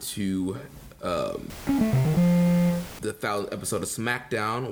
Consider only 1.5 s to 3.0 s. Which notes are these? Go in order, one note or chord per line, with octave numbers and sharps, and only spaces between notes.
C#4
A3
C3
D#3
F3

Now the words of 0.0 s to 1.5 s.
to um,